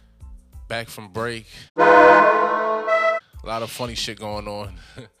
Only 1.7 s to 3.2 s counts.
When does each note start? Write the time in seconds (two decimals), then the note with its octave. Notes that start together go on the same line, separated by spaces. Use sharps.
1.78 E3 G#3 D#4 F4 B4
2.20 A3
2.88 E5